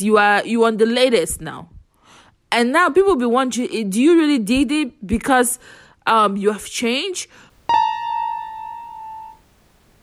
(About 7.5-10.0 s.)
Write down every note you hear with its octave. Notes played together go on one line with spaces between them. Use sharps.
A5 A#5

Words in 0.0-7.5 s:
you are you on the latest now. And now people be wondering, eh, do you really did it because um you have changed,